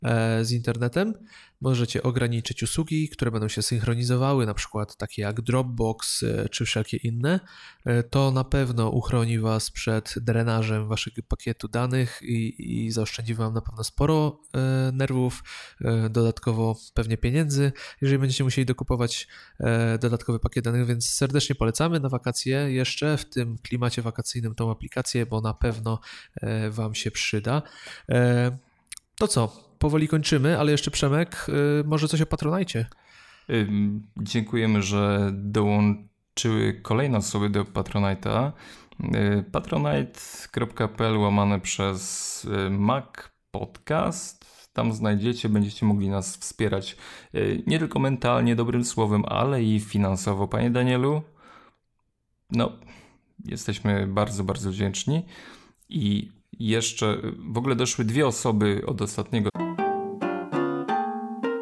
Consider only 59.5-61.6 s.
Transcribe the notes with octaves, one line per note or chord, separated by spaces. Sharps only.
F2 E4
B1 G#2 A3 G4 G5
G2 F#3 G3 D4 F4
D3 B3 C#4 D4 F4
A3 A#3 G#4 G5 A5
C4 A#4